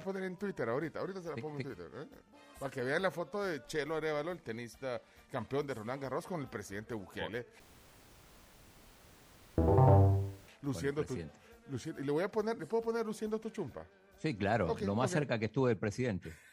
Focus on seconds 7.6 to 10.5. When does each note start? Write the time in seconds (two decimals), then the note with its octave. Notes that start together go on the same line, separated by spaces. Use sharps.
9.58 E2
9.68 G2
9.78 C3
9.87 G2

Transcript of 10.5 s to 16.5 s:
luciendo presidente. Luci- y le voy a poner, ¿le puedo poner luciendo tu chumpa? Sí, claro, lo más cerca que estuve del presidente,